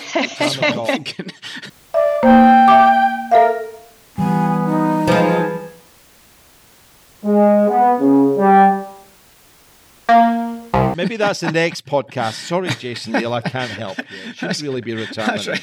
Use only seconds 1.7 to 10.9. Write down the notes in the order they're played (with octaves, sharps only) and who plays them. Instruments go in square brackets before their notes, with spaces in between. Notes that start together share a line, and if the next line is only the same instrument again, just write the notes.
[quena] D5 [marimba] E5
[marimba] A#3 C5 [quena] G5
[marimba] E5 D6
[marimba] A4 E5 F5 [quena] A#4
[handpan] E3 G3 [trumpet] B3 [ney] G#5
[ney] D#4
[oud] F3 G#3 [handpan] B4 [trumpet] G#5
[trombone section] G#3
B3
C#3
G3
[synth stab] A#3
C2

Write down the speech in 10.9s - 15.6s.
Maybe that's the next podcast. Sorry, Jason Neil, I can't help you. It should really be retirement right.